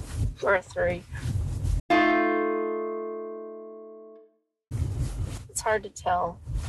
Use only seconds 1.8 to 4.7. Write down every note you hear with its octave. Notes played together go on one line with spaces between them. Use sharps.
A3 D#4 F4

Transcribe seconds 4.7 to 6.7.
It's hard to tell.